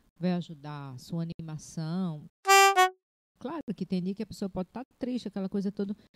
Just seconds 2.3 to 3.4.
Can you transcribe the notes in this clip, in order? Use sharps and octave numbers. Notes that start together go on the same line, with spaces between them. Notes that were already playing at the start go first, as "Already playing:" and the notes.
G4
F#4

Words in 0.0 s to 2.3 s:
vai ajudar a sua animação.